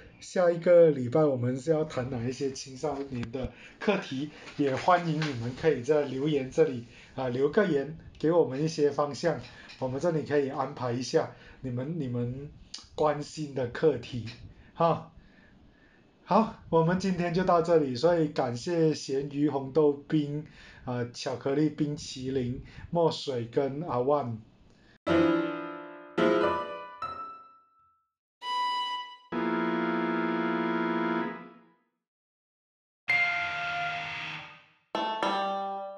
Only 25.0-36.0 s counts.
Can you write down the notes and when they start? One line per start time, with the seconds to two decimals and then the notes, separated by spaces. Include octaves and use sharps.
25.07 E3 F3 D4 E4
26.18 F3 G#3 E4
26.41 B4 D5
27.02 E6
28.43 B5
29.32 F3 A#3 B3 E4 G#4
33.10 D#3 D4 F5 C7
34.95 A3
35.23 G3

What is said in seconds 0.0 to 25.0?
下一个礼拜我们是要谈哪一些青少年的课题，也欢迎你们可以在留言这里啊留个言，给我们一些方向，我们这里可以安排一下你们你们。关心的课题，哈，好，我们今天就到这里，所以感谢咸鱼红豆冰，呃，巧克力冰淇淋，墨水跟阿万。